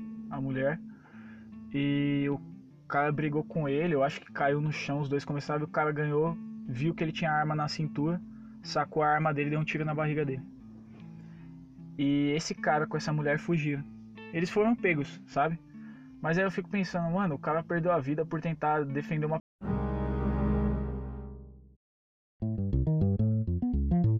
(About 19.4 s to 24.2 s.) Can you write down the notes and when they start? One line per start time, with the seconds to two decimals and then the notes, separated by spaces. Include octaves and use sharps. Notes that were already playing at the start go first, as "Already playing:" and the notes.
19.62 C2 D#3 G3 G#3
22.42 A2
22.58 G2
22.73 C2
22.87 D#3
23.01 G2
23.19 A2
23.47 F2
23.62 B3
23.73 C#2
23.91 F3
24.04 A2